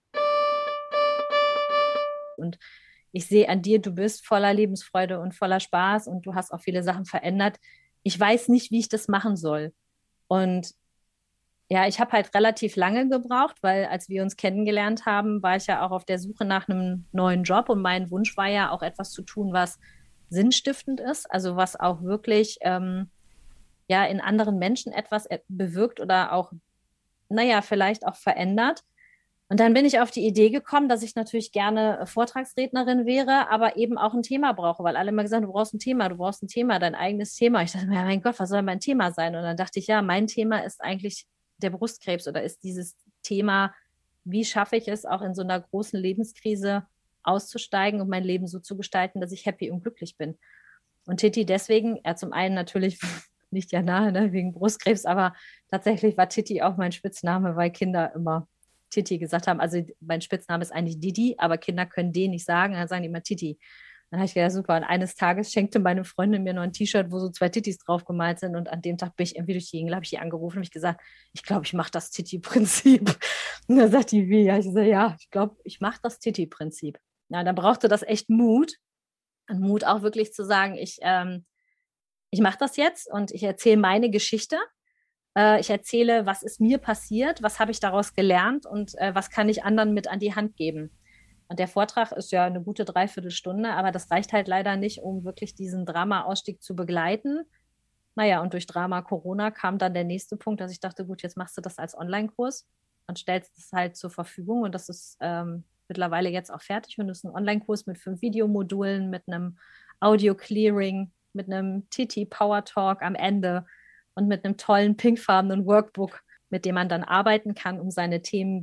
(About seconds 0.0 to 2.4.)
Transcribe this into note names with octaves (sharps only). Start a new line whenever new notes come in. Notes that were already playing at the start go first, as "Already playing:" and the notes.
D5
D5
D5
D5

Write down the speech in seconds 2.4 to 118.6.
Und ich sehe an dir, du bist voller Lebensfreude und voller Spaß und du hast auch viele Sachen verändert. Ich weiß nicht, wie ich das machen soll. Und ja, ich habe halt relativ lange gebraucht, weil als wir uns kennengelernt haben, war ich ja auch auf der Suche nach einem neuen Job und mein Wunsch war ja auch etwas zu tun, was sinnstiftend ist, also was auch wirklich ähm, ja in anderen Menschen etwas bewirkt oder auch, naja, vielleicht auch verändert. Und dann bin ich auf die Idee gekommen, dass ich natürlich gerne Vortragsrednerin wäre, aber eben auch ein Thema brauche, weil alle immer gesagt haben, du brauchst ein Thema, du brauchst ein Thema, dein eigenes Thema. Ich dachte mir, mein Gott, was soll mein Thema sein? Und dann dachte ich, ja, mein Thema ist eigentlich der Brustkrebs oder ist dieses Thema, wie schaffe ich es auch in so einer großen Lebenskrise auszusteigen und mein Leben so zu gestalten, dass ich happy und glücklich bin. Und Titi deswegen, er zum einen natürlich nicht ja nahe, ne, wegen Brustkrebs, aber tatsächlich war Titi auch mein Spitzname, weil Kinder immer Titi gesagt haben. Also mein Spitzname ist eigentlich Didi, aber Kinder können den nicht sagen, dann sagen die immer Titi. Dann habe ich gedacht, super. Und eines Tages schenkte meine Freundin mir noch ein T-Shirt, wo so zwei Titis drauf gemalt sind. Und an dem Tag bin ich irgendwie durch die Gegend, habe ich die angerufen und ich gesagt, ich glaube, ich mache das Titi-Prinzip. Und dann sagt die, wie? Ja, ich so, ja, ich glaube, ich mache das Titi-Prinzip. Ja, da brauchte das echt Mut. Und Mut auch wirklich zu sagen, ich, ähm, ich mache das jetzt und ich erzähle meine Geschichte. Äh, ich erzähle, was ist mir passiert, was habe ich daraus gelernt und äh, was kann ich anderen mit an die Hand geben. Und der Vortrag ist ja eine gute Dreiviertelstunde, aber das reicht halt leider nicht, um wirklich diesen Drama-Ausstieg zu begleiten. Naja, und durch Drama Corona kam dann der nächste Punkt, dass ich dachte, gut, jetzt machst du das als Online-Kurs und stellst es halt zur Verfügung. Und das ist ähm, mittlerweile jetzt auch fertig und ist ein Online-Kurs mit fünf Videomodulen, mit einem Audio-Clearing, mit einem TT Power Talk am Ende und mit einem tollen pinkfarbenen Workbook, mit dem man dann arbeiten kann, um seine Themen